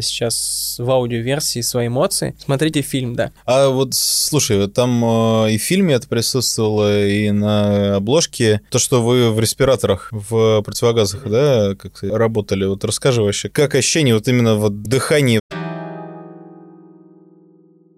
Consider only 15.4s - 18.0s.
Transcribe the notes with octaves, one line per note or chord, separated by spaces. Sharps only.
E3 F#3 D#4 E4 G4 G#4